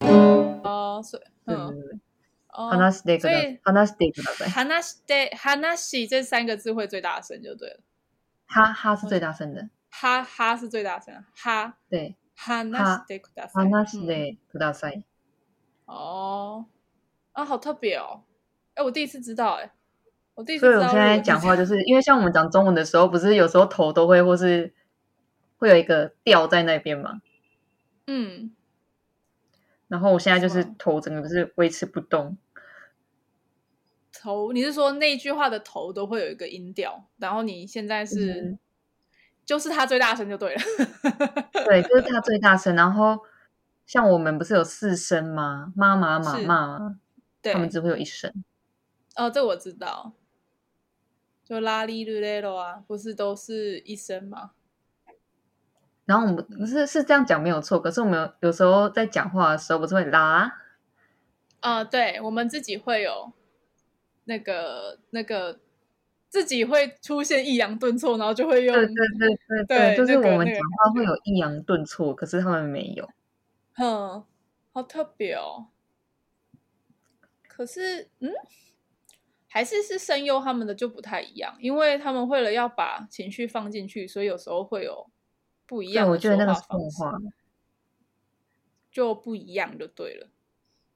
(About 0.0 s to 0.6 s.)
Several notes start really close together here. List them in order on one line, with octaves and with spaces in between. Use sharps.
C#3 B3 D4 G#3